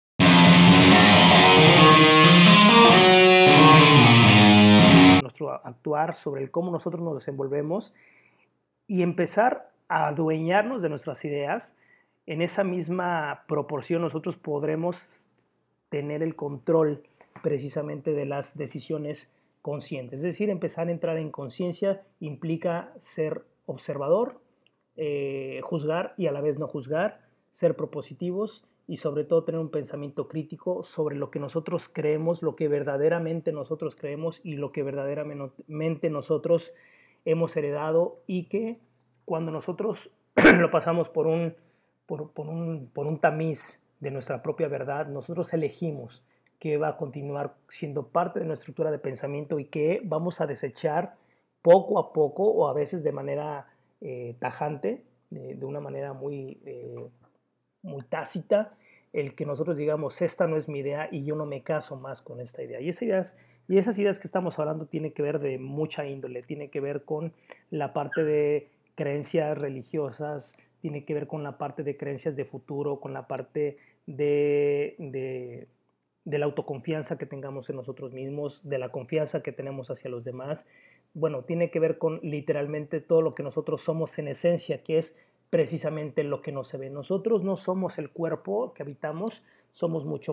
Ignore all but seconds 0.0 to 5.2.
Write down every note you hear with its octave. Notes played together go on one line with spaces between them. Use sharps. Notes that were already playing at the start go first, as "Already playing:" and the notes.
F#2
F2
F2
F#2
F#2
G#2
F2
G#2
F#2
D#3
F3
D#3
D#3
F3
G#3
A#3
F3
F#3
D3
D#3
D#3
D3
B2
A#2
G#2
F2
F#2